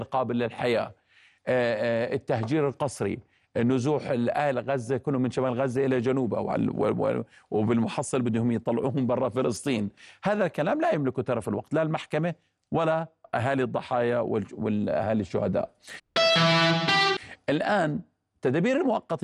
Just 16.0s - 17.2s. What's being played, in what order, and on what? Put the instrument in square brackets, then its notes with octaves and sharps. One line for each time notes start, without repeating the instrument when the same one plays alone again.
[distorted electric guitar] E5
E3
G4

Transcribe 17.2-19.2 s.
الآن التدابير المؤقته